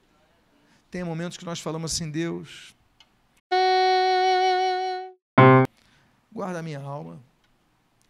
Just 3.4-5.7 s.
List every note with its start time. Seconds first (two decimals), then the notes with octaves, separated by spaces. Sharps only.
3.52 F#4
5.38 C3